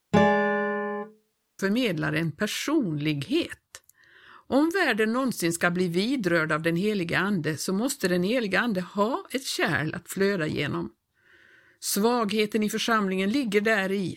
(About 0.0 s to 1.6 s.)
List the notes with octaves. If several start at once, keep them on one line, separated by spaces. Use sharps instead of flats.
G#3 D5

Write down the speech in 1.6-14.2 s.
förmedlar en personlighet. Om världen någonsin ska bli vidrörd av den heliga Ande så måste den heliga Ande ha ett kärl att flöda genom. Svagheten i församlingen ligger där i